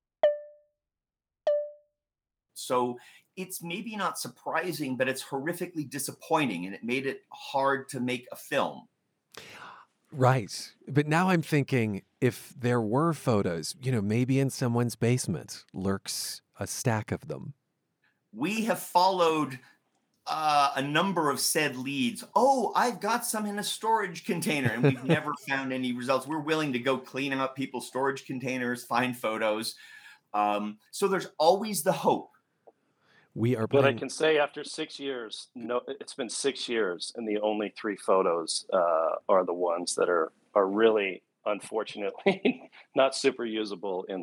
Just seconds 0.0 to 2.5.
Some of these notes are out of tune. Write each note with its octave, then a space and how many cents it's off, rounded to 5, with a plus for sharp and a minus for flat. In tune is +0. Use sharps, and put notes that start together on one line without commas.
D5 +15
D5 +10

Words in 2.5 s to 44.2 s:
So it's maybe not surprising, but it's horrifically disappointing and it made it hard to make a film. Right. But now I'm thinking if there were photos, you know, maybe in someone's basement lurks a stack of them. We have followed uh, a number of said leads. Oh, I've got some in a storage container, and we've never found any results. We're willing to go clean up people's storage containers, find photos. Um, so there's always the hope we are. But I can say after six years, no, it's been six years, and the only three photos uh, are the ones that are are really, unfortunately, not super usable in